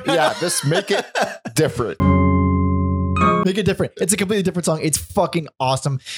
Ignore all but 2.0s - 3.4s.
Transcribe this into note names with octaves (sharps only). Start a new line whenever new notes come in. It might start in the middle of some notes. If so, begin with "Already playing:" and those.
Already playing: F2 C#3 F#3 C#4 C6
D#6
F3 G#3 C#6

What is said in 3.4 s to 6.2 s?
Make it different. It's a completely different song. It's fucking awesome.